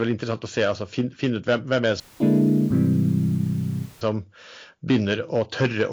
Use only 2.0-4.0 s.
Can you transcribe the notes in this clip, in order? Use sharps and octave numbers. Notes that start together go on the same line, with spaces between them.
D3 G#3 A#3 D4 E4
G#2 C3 E3 G3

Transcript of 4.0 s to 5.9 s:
som begynner å tørre